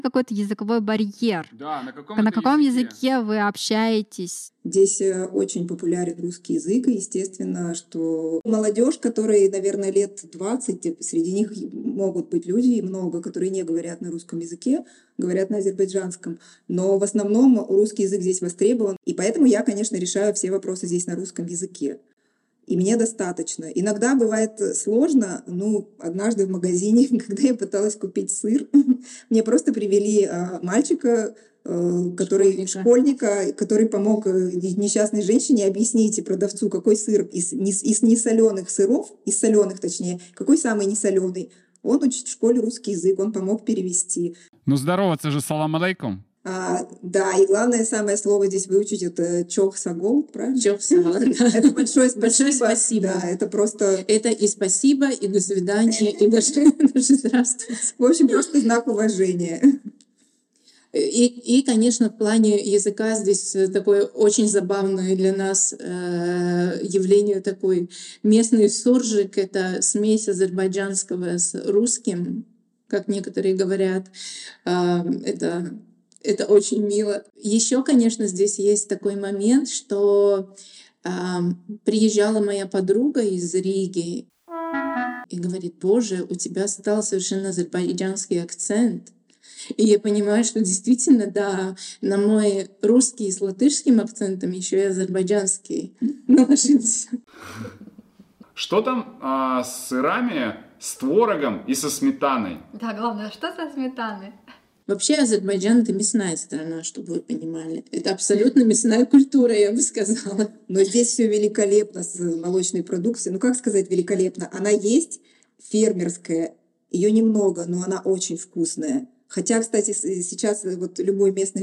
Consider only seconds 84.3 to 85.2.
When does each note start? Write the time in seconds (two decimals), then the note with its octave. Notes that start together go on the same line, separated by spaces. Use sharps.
84.50 E4
84.73 C#4
84.96 B3